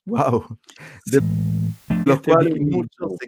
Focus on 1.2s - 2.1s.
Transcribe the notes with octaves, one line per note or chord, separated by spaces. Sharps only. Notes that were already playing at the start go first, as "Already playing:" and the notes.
Already playing: A2 E3 G#3
F3 A3 D4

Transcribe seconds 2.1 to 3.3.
los cuales muchos se